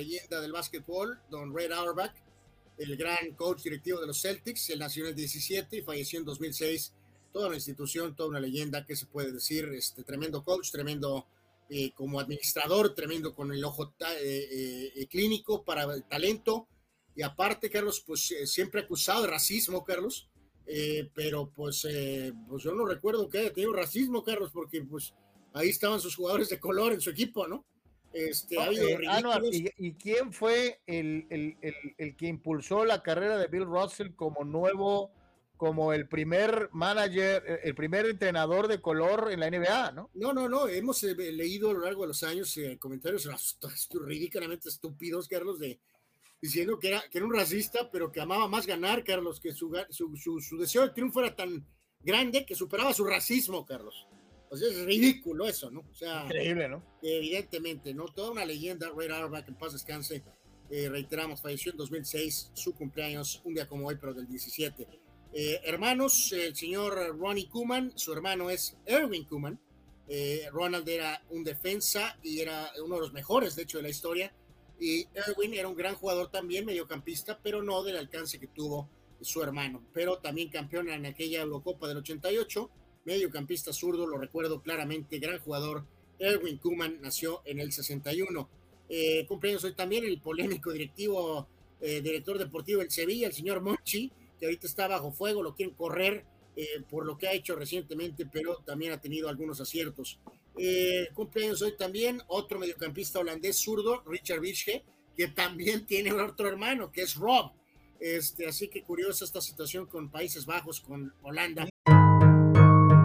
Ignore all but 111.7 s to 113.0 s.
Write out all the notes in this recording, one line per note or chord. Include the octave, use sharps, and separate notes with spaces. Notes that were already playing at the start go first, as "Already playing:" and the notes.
G#2 D#3 B5
G#2 D#3
G#2 D#3 C#6
D#3